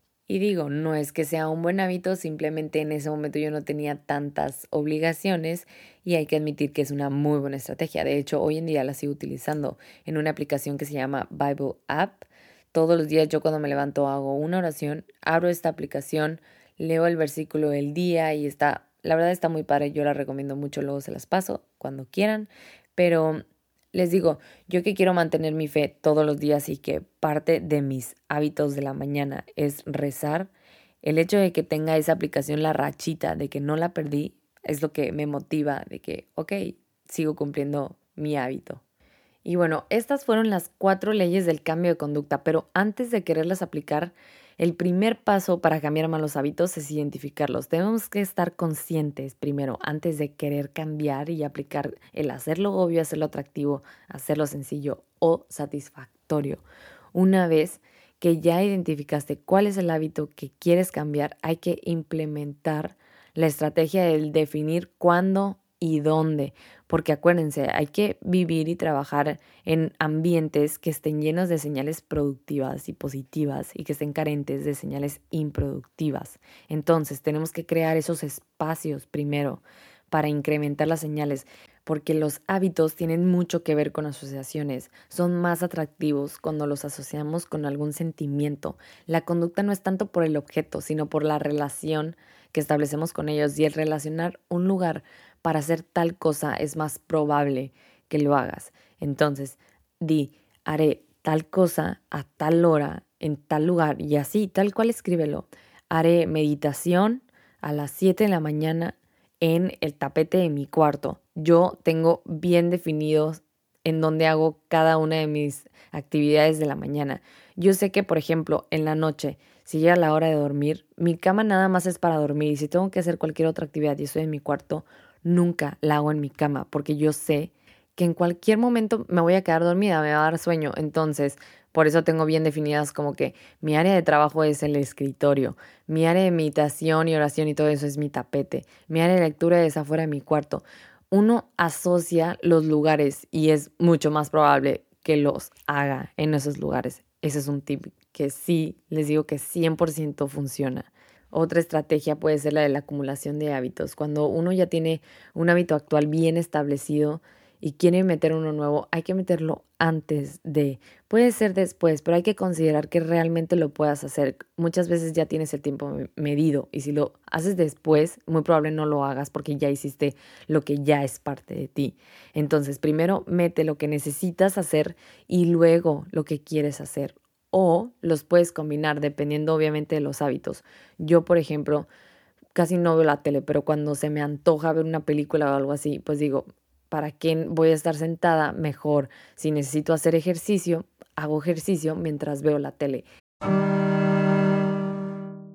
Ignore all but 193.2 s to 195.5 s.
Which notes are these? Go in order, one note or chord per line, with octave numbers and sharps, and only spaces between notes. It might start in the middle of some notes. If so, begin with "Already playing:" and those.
D#3 G3